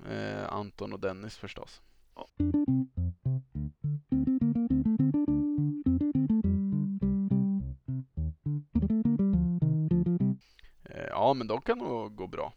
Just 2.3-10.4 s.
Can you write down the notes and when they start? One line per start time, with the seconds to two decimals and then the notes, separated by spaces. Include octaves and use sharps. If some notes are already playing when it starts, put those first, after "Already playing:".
2.39 F2 D4
2.54 D4
2.68 C3 C4
2.97 F2
3.25 C3
3.55 D2
3.84 D3
4.12 D2 C4
4.27 C4
4.41 D3 A#3
4.55 A#3
4.70 D2 C4
4.85 A3
4.99 D3 C4
5.14 D4
5.28 D2 D4
5.58 D3
5.86 F2 C4
6.01 D4
6.15 D3 C4
6.29 A3
6.44 F2 G3
6.72 D3
7.01 C2 G3
7.30 C3 G3
7.60 C2
7.88 C3
8.17 D#2
8.46 D3
8.75 D#2 A#3
8.82 G3
8.90 A3
9.05 D3 A#3
9.19 G3
9.33 D2 F3
9.62 C3 D#3
9.91 D2 F3
10.06 F3
10.20 C3 G3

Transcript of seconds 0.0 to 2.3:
Eh, Anton och Dennis förstås.